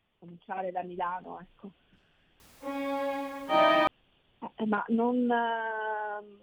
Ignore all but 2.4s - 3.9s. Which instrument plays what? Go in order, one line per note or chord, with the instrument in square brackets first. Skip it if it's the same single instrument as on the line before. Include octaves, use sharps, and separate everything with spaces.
[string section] C#4
[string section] D#4 E4 D5 [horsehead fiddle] D#5 G5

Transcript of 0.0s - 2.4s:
cominciare da Milano. Ecco.